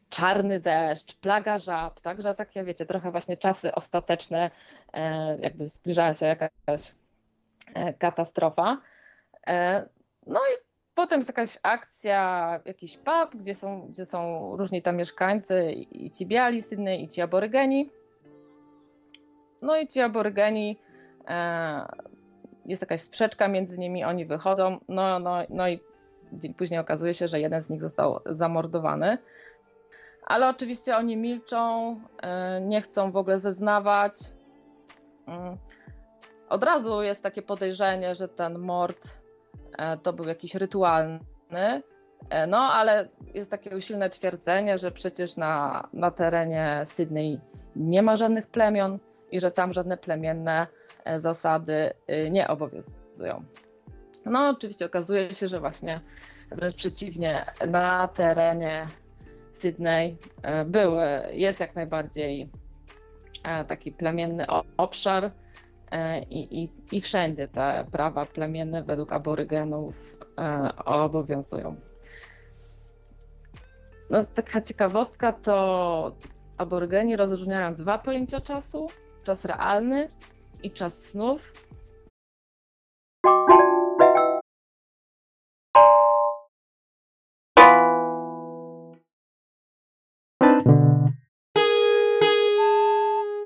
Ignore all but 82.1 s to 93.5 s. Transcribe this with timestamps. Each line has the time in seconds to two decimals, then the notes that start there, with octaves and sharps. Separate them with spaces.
83.24 F#4 D#5 G5 D6
83.47 D4 F4 F#4 E5 G5 A5
83.59 D5
83.98 E4 F#4 B4 D#5 E5 F#5
84.15 G5 E6
85.75 D5 G#5 A#5 C6
87.57 E3 B3 F4 B5
90.41 C4 D4 D#4 B4 A5
90.66 B2 D3
91.56 G#4 A#4
92.21 G#4
92.58 A5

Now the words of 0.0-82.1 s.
czarny deszcz, plaga żab, także takie wiecie, trochę właśnie czasy ostateczne, e, jakby zbliżała się jakaś e, katastrofa. No i potem jest jakaś akcja, jakiś pub, gdzie są, gdzie są różni tam mieszkańcy, i ci biali Sydney, i ci aborygeni. No i ci aborygeni, jest jakaś sprzeczka między nimi, oni wychodzą, no, no, no i później okazuje się, że jeden z nich został zamordowany. Ale oczywiście oni milczą, e, nie chcą w ogóle zeznawać. Mm. Od razu jest takie podejrzenie, że ten mord E, to był jakiś rytualny. E, no, ale jest takie usilne twierdzenie, że przecież na, na terenie Sydney nie ma żadnych plemion i że tam żadne plemienne zasady nie obowiązują. No, oczywiście okazuje się, że właśnie wręcz przeciwnie, na terenie Sydney były, jest jak najbardziej taki plemienny obszar, E, I, i, I wszędzie te prawa plemienne według aborygenów e, obowiązują. No, taka ciekawostka to aborygeni rozróżniają dwa pojęcia czasu: czas realny i czas snów.